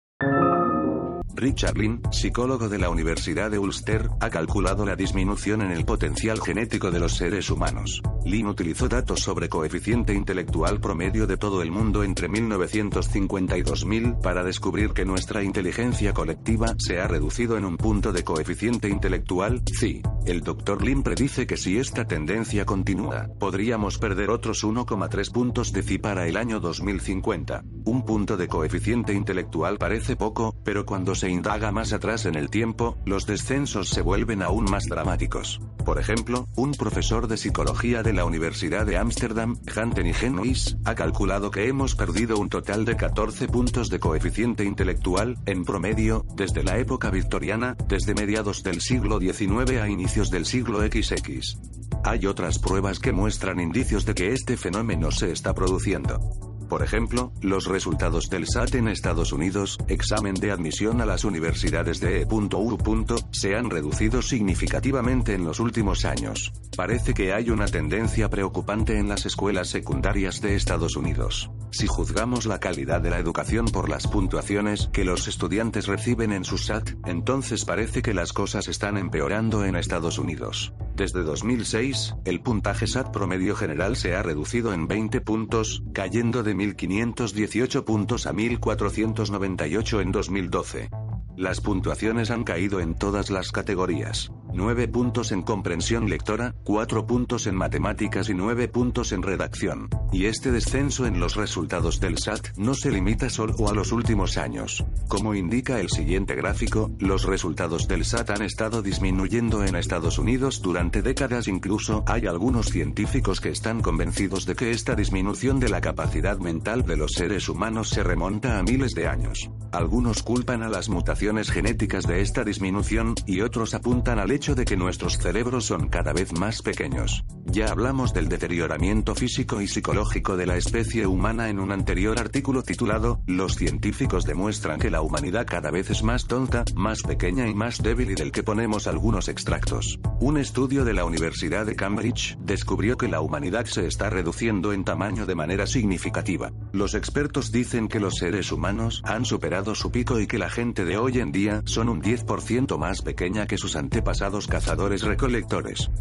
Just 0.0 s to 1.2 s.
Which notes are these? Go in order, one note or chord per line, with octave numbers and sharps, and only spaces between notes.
C#3 A6
E6
F3 D#6
A#3 D#6
D#2
C3
F3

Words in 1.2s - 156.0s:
Richard Lynn, psicólogo de la Universidad de Ulster, ha calculado la disminución en el potencial genético de los seres humanos. Lynn utilizó datos sobre coeficiente intelectual promedio de todo el mundo entre 1950 y 2000 para descubrir que nuestra inteligencia colectiva se ha reducido en un punto de coeficiente intelectual, sí. El Dr. Lin predice que si esta tendencia continúa, podríamos perder otros 1,3 puntos de CI para el año 2050. Un punto de coeficiente intelectual parece poco, pero cuando se indaga más atrás en el tiempo, los descensos se vuelven aún más dramáticos. Por ejemplo, un profesor de psicología de la Universidad de Ámsterdam, Hanten Genois, ha calculado que hemos perdido un total de 14 puntos de coeficiente intelectual, en promedio, desde la época victoriana, desde mediados del siglo XIX a inicios del siglo XX. Hay otras pruebas que muestran indicios de que este fenómeno se está produciendo. Por ejemplo, los resultados del SAT en Estados Unidos, examen de admisión a las universidades de E.U. se han reducido significativamente en los últimos años. Parece que hay una tendencia preocupante en las escuelas secundarias de Estados Unidos. Si juzgamos la calidad de la educación por las puntuaciones que los estudiantes reciben en su SAT, entonces parece que las cosas están empeorando en Estados Unidos. Desde 2006, el puntaje SAT promedio general se ha reducido en 20 puntos, cayendo de 1.518 puntos a 1.498 en 2012. Las puntuaciones han caído en todas las categorías. 9 puntos en comprensión lectora, 4 puntos en matemáticas y 9 puntos en redacción. Y este descenso en los resultados del SAT no se limita solo a los últimos años. Como indica el siguiente gráfico, los resultados del SAT han estado disminuyendo en Estados Unidos durante décadas incluso hay algunos científicos que están convencidos de que esta disminución de la capacidad mental de los seres humanos se remonta a miles de años. Algunos culpan a las mutaciones genéticas de esta disminución, y otros apuntan al hecho de que nuestros cerebros son cada vez más pequeños. Ya hablamos del deterioramiento físico y psicológico de la especie humana en un anterior artículo titulado, Los científicos demuestran que la humanidad cada vez es más tonta, más pequeña y más débil y del que ponemos algunos extractos. Un estudio de la Universidad de Cambridge descubrió que la humanidad se está reduciendo en tamaño de manera significativa. Los expertos dicen que los seres humanos han superado su pico y que la gente de hoy en día son un 10% más pequeña que sus antepasados cazadores-recolectores.